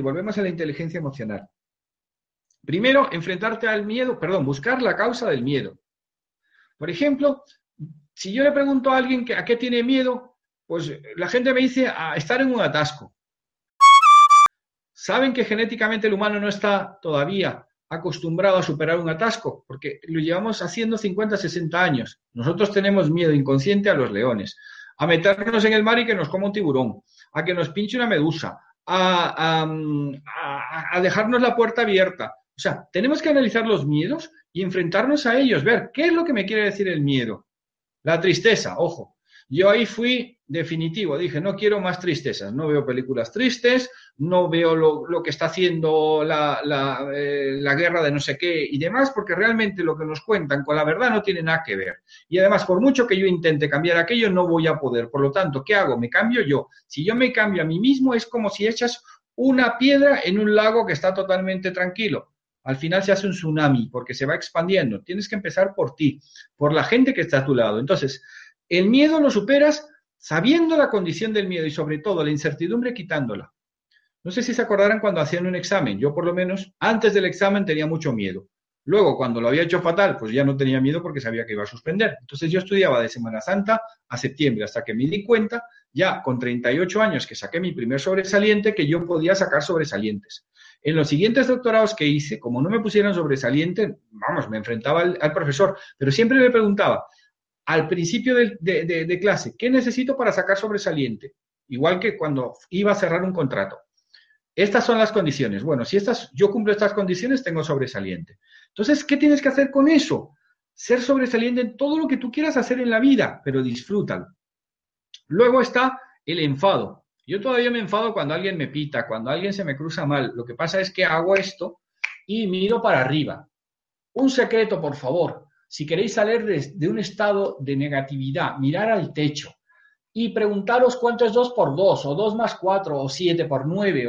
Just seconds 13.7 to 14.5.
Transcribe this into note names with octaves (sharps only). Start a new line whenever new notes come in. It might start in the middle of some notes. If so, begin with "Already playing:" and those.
C#6
E6
D6
D6